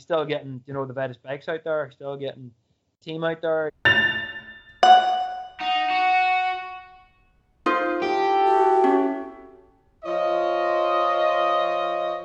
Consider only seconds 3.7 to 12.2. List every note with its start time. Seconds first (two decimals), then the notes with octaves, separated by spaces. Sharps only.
3.85 A6 F7
4.83 F#5
5.60 D#4 F#5
5.90 F#4
7.66 D#4 F4 C5
8.02 E4 G4 A4
8.47 F#4
8.84 C#4
10.05 F3 F4 C#5 D#5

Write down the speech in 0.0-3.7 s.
still getting you know the best bikes out there. He's still getting team out there.